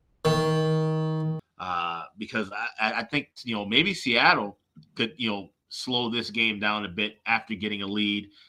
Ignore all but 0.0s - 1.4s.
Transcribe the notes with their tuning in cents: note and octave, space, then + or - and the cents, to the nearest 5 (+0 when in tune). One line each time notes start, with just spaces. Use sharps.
D#3 +20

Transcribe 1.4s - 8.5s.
uh, because I, I think you know maybe Seattle could you know slow this game down a bit after getting a lead.